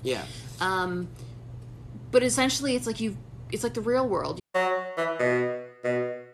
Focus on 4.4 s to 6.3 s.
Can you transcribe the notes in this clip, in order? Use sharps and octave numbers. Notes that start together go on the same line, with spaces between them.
F#3
E3
B2
B2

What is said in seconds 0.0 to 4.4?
Yeah, Um, but essentially, it's like you. It's like the real world.